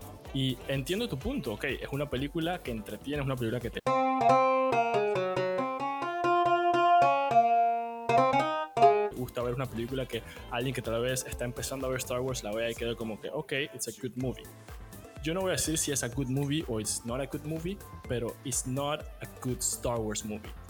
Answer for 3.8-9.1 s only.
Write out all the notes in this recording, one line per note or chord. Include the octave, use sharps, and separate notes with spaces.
C4
A#3
C4
A#3
G#3
F#3
F#3
C4
C#4
F4
F4
F4
F4
C#4
A#3
A#3
C4
C#4
D#4
A#3
G#3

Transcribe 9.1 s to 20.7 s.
gusta ver, es una película que alguien que tal vez está empezando a ver Star Wars la vea y quede como que, ok, it's a good movie yo no voy a decir si es a good movie o it's not a good movie, pero it's not a good Star Wars movie.